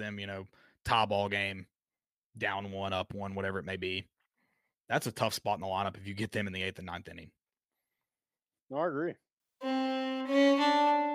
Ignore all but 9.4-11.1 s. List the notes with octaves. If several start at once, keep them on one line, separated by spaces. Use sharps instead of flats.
C4
C#4
D4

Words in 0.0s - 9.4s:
them, you know, tie ball game, down one, up one, whatever it may be. That's a tough spot in the lineup if you get them in the eighth and ninth inning. No, I agree.